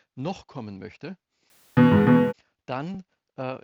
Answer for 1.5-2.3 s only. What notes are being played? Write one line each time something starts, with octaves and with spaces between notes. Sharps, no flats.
B2
G#2
B2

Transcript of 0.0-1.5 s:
noch kommen möchte,